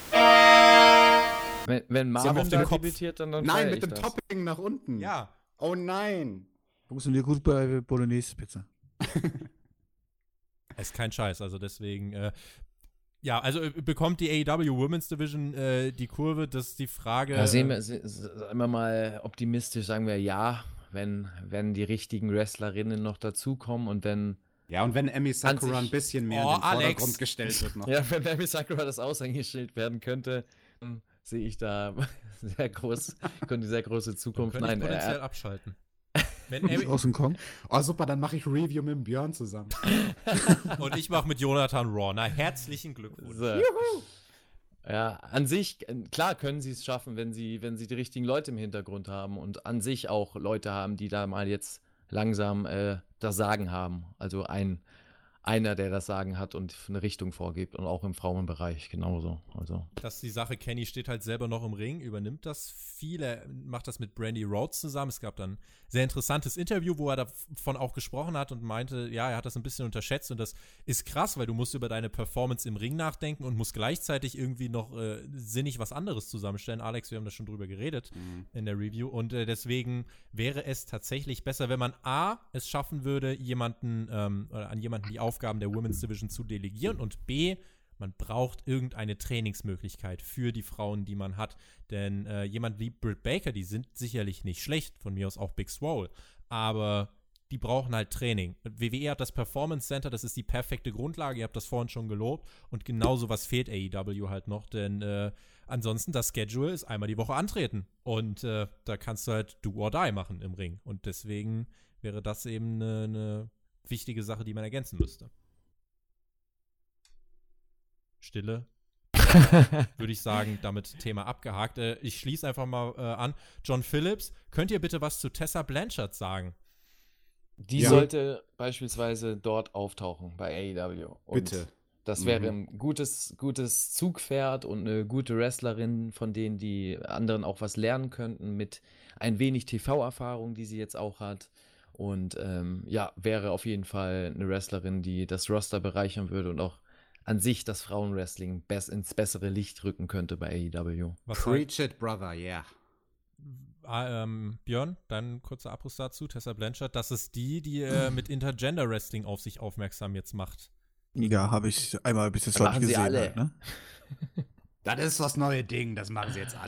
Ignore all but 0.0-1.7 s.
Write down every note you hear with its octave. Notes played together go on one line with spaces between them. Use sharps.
A#3 E4 D#5